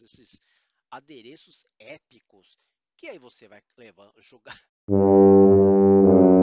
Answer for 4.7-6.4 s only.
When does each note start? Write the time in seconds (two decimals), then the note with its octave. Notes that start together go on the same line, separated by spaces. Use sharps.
4.89 G2
5.47 G2
6.03 F#2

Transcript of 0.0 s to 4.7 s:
esses adereços épicos. Que aí você vai levar, jogar,